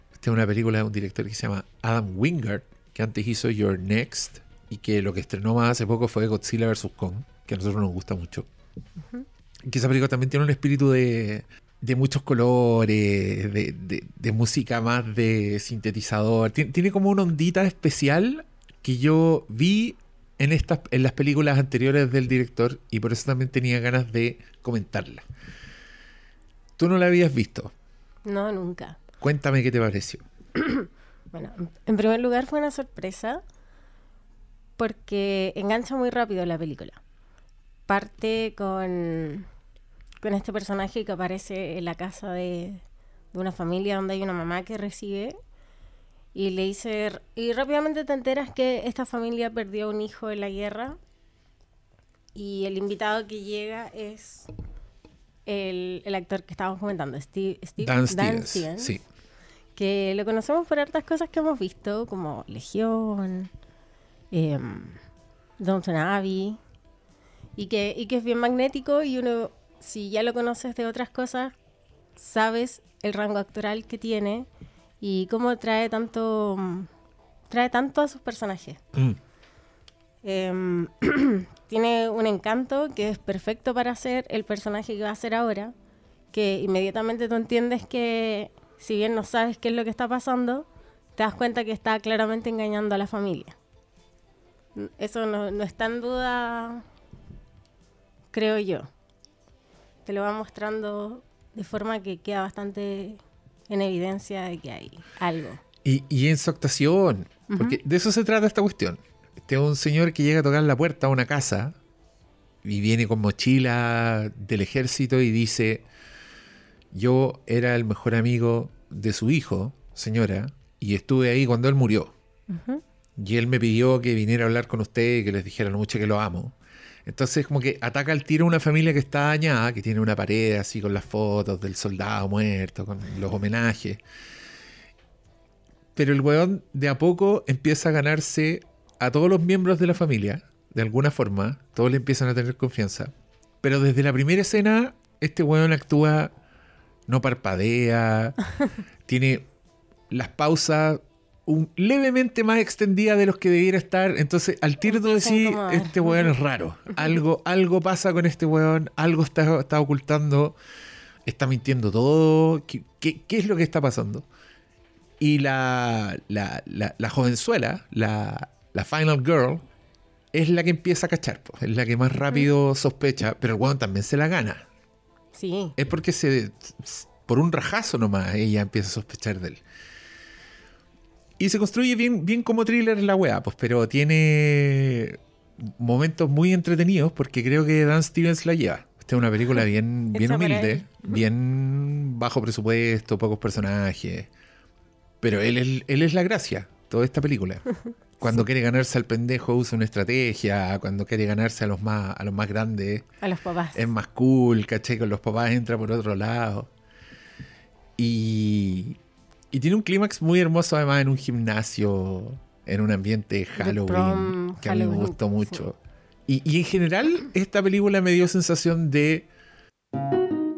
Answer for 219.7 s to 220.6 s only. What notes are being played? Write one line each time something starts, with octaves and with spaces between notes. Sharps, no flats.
C#3
F#4
D#4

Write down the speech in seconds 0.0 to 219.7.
Esta es una película de un director que se llama Adam Wingard, que antes hizo Your Next y que lo que estrenó más hace poco fue Godzilla vs. Kong, que a nosotros nos gusta mucho. Y que esa película también tiene un espíritu de, de muchos colores, de, de- de música más de sintetizador. Tien- Tiene, como una ondita especial que yo vi en, estas, en las películas anteriores del director y por eso también tenía ganas de comentarla. Tú no la habías visto. No, nunca. Cuéntame qué te pareció. Bueno, en- en primer lugar fue una sorpresa porque engancha muy rápido la película. Parte con, con este personaje que aparece en la casa de, de una familia donde hay una mamá que recibe y le dice y rápidamente te enteras que esta familia perdió un hijo en la guerra y el invitado que llega es el, el actor que estábamos comentando, Steve, Steve- Dan Stevens. Stevens Sí. que lo conocemos por hartas cosas que hemos visto, como Legión, eh, Downton Abbey, y que, y que es bien magnético y uno, si ya lo conoces de otras cosas, sabes el rango actoral que tiene y cómo trae tanto, mm, trae tanto a sus personajes. Mm. Em, tiene un encanto que es perfecto para ser el personaje que va a ser ahora, que inmediatamente tú entiendes que si bien no sabes qué es lo que está pasando, te das cuenta que está claramente engañando a la familia. Eso no, no está en duda, creo yo. Te lo va mostrando de forma que queda bastante en evidencia de que hay algo. Y, y en su actuación, porque de eso se trata esta cuestión. Este es un señor que llega a tocar la puerta a una casa y viene con mochila del ejército y dice, yo era el mejor amigo de su hijo, señora, y estuve ahí cuando él murió. Y él me pidió que viniera a hablar con usted y que les dijera lo mucho que lo amo. Entonces como que ataca al tiro a una familia que está dañada, que tiene una pared así con las fotos del soldado muerto, con los homenajes. Pero el weón de a poco empieza a ganarse a todos los miembros de la familia, de alguna forma, todos le empiezan a tener confianza. Pero desde la primera escena, este weón actúa, no parpadea, tiene las pausas un, levemente más extendidas de los que debiera estar. Entonces, al tiro decís, incomodar. este weón es raro. Algo, algo pasa con este weón, algo está, está ocultando, está mintiendo todo. ¿Qué, qué, qué es lo que está pasando? Y la, la, la, la jovenzuela, la, la Final Girl, es la que empieza a cachar, es la que más rápido sospecha, pero el weón también se la gana. Sí. Es porque se, por un rajazo nomás ella empieza a sospechar de él. Y se construye bien, bien como thriller la weá, pues, pero tiene momentos muy entretenidos porque creo que Dan Stevens la lleva. Esta es una película bien, bien humilde, él. bien bajo presupuesto, pocos personajes. Pero él es, él es la gracia, toda esta película. Cuando quiere ganarse al pendejo usa una estrategia, cuando quiere ganarse a los más, a los más grandes A los papás. es más cool, ¿cachai? Con los papás entra por otro lado. Y, y tiene un clímax muy hermoso además en un gimnasio, en un ambiente Halloween, prom, que a mí me gustó mucho. Y, y en general esta película me dio sensación de,